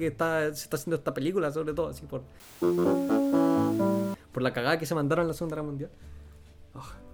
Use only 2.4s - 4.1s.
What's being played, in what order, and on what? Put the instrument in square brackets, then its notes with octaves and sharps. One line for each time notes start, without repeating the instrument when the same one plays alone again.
[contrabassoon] F2 [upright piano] F3
[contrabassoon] F2
[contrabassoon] G2 [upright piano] C#4
[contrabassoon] A2 [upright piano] C#4
[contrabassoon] E3 [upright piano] C#4
[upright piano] A2
G3